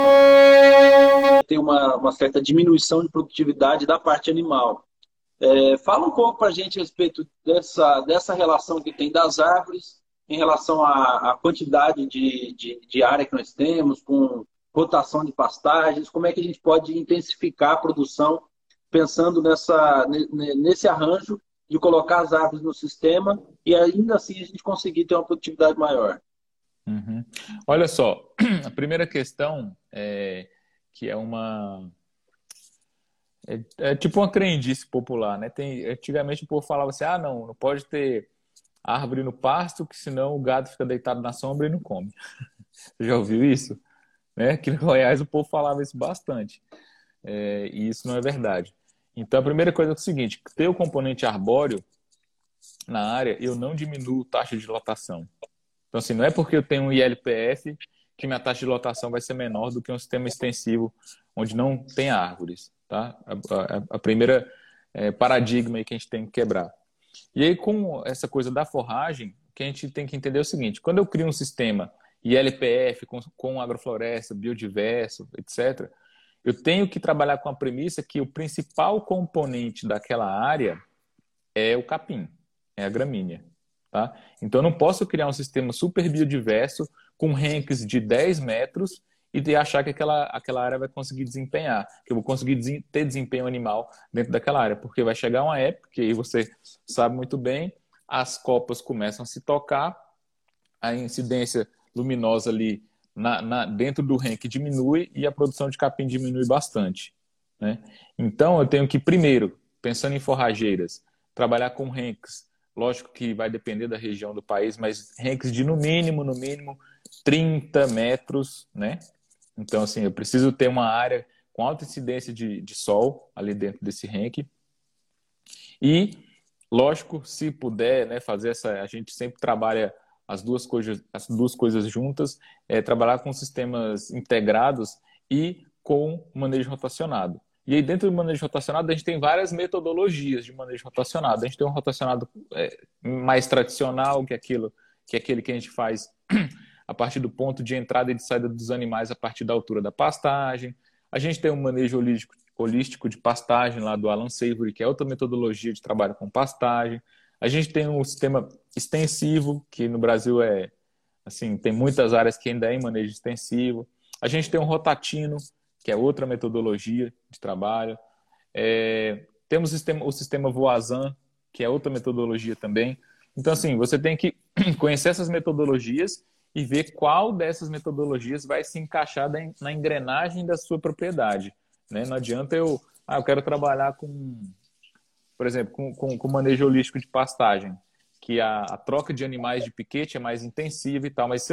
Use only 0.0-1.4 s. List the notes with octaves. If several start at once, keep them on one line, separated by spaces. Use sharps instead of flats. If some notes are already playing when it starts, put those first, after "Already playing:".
Already playing: C#4
C#4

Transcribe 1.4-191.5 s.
ter uma, uma certa diminuição de produtividade da parte animal. É, fala um pouco para a gente a respeito dessa, dessa relação que tem das árvores em relação à, à quantidade de, de, de, área que nós temos, com rotação de pastagens, como é que a gente pode intensificar a produção pensando nessa, nesse arranjo de colocar as árvores no sistema e ainda assim a gente conseguir ter uma produtividade maior. Uhum. Olha só, a primeira questão é que é uma é, é, tipo uma crendice popular, né? Tem, antigamente o povo falava assim: ah, não, não pode ter árvore no pasto, que senão o gado fica deitado na sombra e não come. Você já ouviu isso? Né? Aqui no Goiás o povo falava isso bastante. É, e isso não é verdade. Então a primeira coisa é o seguinte: ter o componente arbóreo na área, eu não diminuo taxa de lotação. Então, assim, não é porque eu tenho um ILPF que minha taxa de lotação vai ser menor do que um sistema extensivo onde não tem árvores. Tá? A, a, a primeira é, paradigma que a gente tem que quebrar. E aí, com essa coisa da forragem, que a gente tem que entender é o seguinte: quando eu crio um sistema ILPF com, com agrofloresta, biodiverso, etc., eu tenho que trabalhar com a premissa que o principal componente daquela área é o capim, é a gramínea. Tá? Então, eu não posso criar um sistema super biodiverso com ranks de 10 metros e de achar que aquela, aquela área vai conseguir desempenhar, que eu vou conseguir ter desempenho animal dentro daquela área, porque vai chegar uma época, que você sabe muito bem, as copas começam a se tocar, a incidência luminosa ali na, na, dentro do rank diminui e a produção de capim diminui bastante. Né? Então, eu tenho que, primeiro, pensando em forrageiras, trabalhar com ranks. Lógico que vai depender da região do país, mas ranks de no mínimo, no mínimo, 30 metros, né? Então, assim, eu preciso ter uma área com alta incidência de, de sol ali dentro desse rank. E, lógico, se puder, né, fazer essa. A gente sempre trabalha as duas coisas, as duas coisas juntas, é, trabalhar com sistemas integrados e com manejo rotacionado. E aí, dentro do manejo rotacionado, a gente tem várias metodologias de manejo rotacionado. A gente tem um rotacionado é, mais tradicional, que é aquilo que é aquele que a gente faz a partir do ponto de entrada e de saída dos animais a partir da altura da pastagem. A gente tem um manejo holístico, holístico de pastagem lá do Alan Savory, que é outra metodologia de trabalho com pastagem. A gente tem um sistema extensivo, que no Brasil é assim, tem muitas áreas que ainda é em manejo extensivo. A gente tem um rotatino, que é outra metodologia de trabalho. É, temos o sistema, o sistema Voisin, que é outra metodologia também. Então, assim, você tem que conhecer essas metodologias e ver qual dessas metodologias vai se encaixar na engrenagem da sua propriedade. Né? Não adianta eu, ah, eu quero trabalhar com, por exemplo, com, com, com manejo holístico de pastagem, que a, a, troca de animais de piquete é mais intensiva e tal, mas se